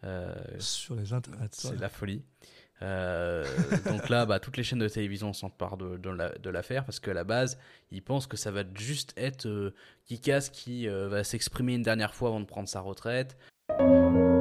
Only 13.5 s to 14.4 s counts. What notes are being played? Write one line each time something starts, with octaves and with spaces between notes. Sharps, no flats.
D#5
F2 C#5
F2
A#4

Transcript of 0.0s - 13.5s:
Sur les internets. c'est la folie. Euh, donc là, bah, toutes les chaînes de télévision s'emparent de, de, la- l'affaire parce qu'à la base, ils pensent que ça va juste être euh, Kikas qui euh, va s'exprimer une dernière fois avant de prendre sa retraite.